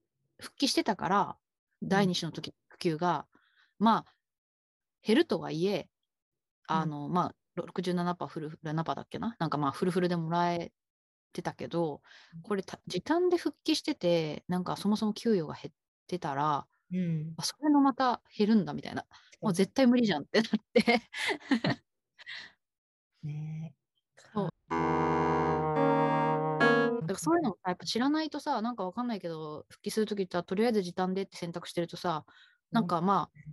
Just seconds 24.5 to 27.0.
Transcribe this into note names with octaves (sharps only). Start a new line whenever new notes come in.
E2 D#3
A#3 C#4
A#3 B3 C#4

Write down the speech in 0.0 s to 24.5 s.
復帰してたから、第二子の時、普及が、まあ、減るとはいえ、あの、まあ、67%フルフル7%だっけな？なんかまあ、フルフルでもらえてたけど、これ時短で復帰してて、なんかそもそも給与が減ってたら、うん、それのまた減るんだみたいな、もう絶対無理じゃんってなって。ねそう。